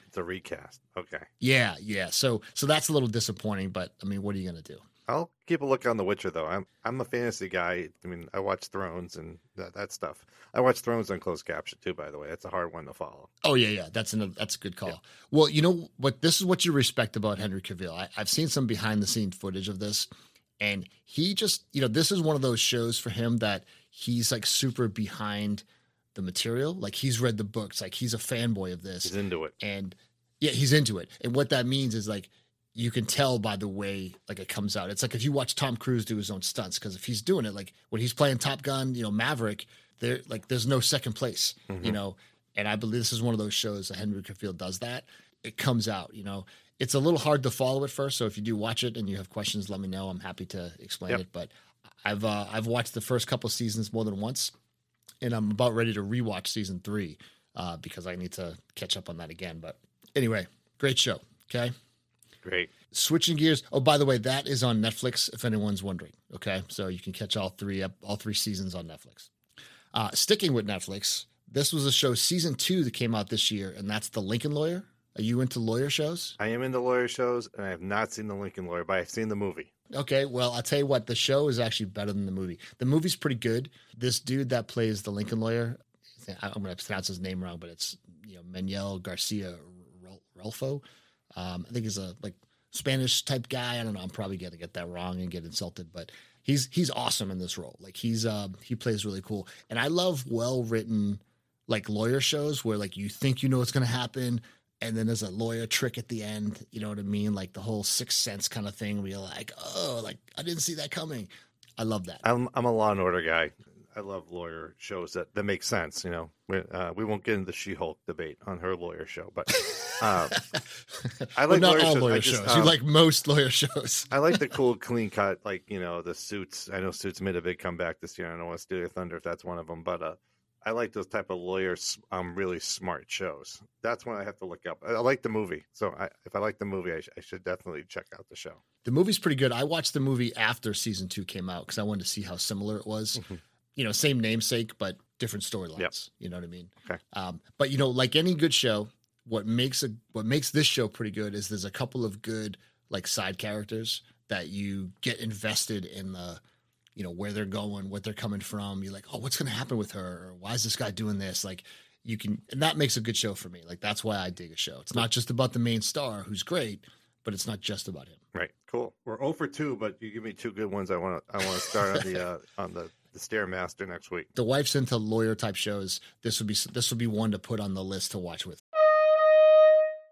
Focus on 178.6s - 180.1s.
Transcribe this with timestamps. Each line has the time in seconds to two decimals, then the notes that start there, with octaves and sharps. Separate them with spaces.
178.75 D#5
179.16 D#5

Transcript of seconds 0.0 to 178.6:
It's a recast. Okay. Yeah, yeah. So so that's a little disappointing, but I mean, what are you gonna do? I'll keep a look on The Witcher though. I'm I'm a fantasy guy. I mean, I watch Thrones and that, that stuff. I watch Thrones on closed caption too. By the way, that's a hard one to follow. Oh yeah, yeah. That's an that's a good call. Yeah. Well, you know what? This is what you respect about Henry Cavill. I, I've seen some behind the scenes footage of this, and he just you know this is one of those shows for him that he's like super behind the material. Like he's read the books. Like he's a fanboy of this. He's into it. And yeah, he's into it. And what that means is like you can tell by the way like it comes out. It's like if you watch Tom Cruise do his own stunts, because if he's doing it, like when he's playing Top Gun, you know, Maverick, there like there's no second place, mm-hmm. you know. And I believe this is one of those shows that Henry Cavill does that. It comes out, you know. It's a little hard to follow at first. So if you do watch it and you have questions, let me know. I'm happy to explain yep. it. But I've uh, I've watched the first couple seasons more than once, and I'm about ready to rewatch season three uh, because I need to catch up on that again. But anyway, great show. Okay, great. Switching gears. Oh, by the way, that is on Netflix. If anyone's wondering, okay, so you can catch all three up all three seasons on Netflix. Uh, sticking with Netflix, this was a show season two that came out this year, and that's The Lincoln Lawyer. Are you into lawyer shows? I am into lawyer shows, and I have not seen The Lincoln Lawyer, but I've seen the movie. Okay, well, I'll tell you what, the show is actually better than the movie. The movie's pretty good. This dude that plays the Lincoln lawyer, I'm going to pronounce his name wrong, but it's you know Manuel Garcia Rulfo. Um, I think he's a like Spanish type guy. I don't know. I'm probably going to get that wrong and get insulted, but he's he's awesome in this role. Like he's uh, he plays really cool, and I love well written like lawyer shows where like you think you know what's going to happen and then there's a lawyer trick at the end. You know what I mean? Like the whole sixth sense kind of thing where you're like, oh, like I didn't see that coming. I love that. I'm I'm a Law and Order guy. I love lawyer shows that, that make sense. You know, we, uh, we won't get into the She-Hulk debate on her lawyer show, but uh, I like well, not lawyer all shows. lawyer just, shows. Um, you like most lawyer shows. I like the cool, clean cut, like you know, the suits. I know Suits made a big comeback this year. I don't want to steal your thunder if that's one of them, but uh, I like those type of lawyers, um, really smart shows. That's when I have to look up. I, I like the movie, so I, if I like the movie, I, sh- I, should definitely check out the show. The movie's pretty good. I watched the movie after season two came out because I wanted to see how similar it was. Mm-hmm. You know, same namesake but different storylines. Yep. You know what I mean? Okay. Um, but you know, like any good show, what makes a what makes this show pretty good is there's a couple of good like side characters that you get invested in the you know where they're going, what they're coming from. You're like, oh, what's going to happen with her? Or why is this guy doing this? Like you can, and that makes a good show for me. Like that's why I dig a show. It's not just about the main star who's great, but it's not just about him. Right. Cool. We're 0 for two, but you give me two good ones. I want to I want to start on the uh, on the the Stairmaster next week. The wife's into lawyer type shows. This would be this would be one to put on the list to watch with